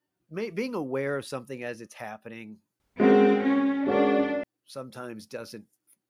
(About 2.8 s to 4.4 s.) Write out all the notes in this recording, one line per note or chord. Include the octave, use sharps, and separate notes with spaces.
G#3 C4 C#4 F#4 A#4
C#4
G#3 C#4 D4 F#4 A#4